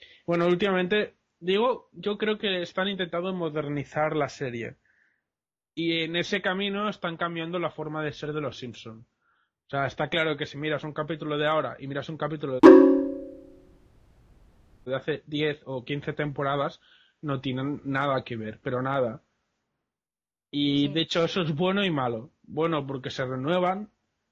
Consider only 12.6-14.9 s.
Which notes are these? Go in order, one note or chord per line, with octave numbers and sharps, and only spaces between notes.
C#4 D#4 E4 F#4 C5 C#5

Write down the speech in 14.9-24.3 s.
de hace 10 o 15 temporadas, no tienen nada que ver, pero nada. Y Sí. de hecho eso es bueno y malo. Bueno porque se renuevan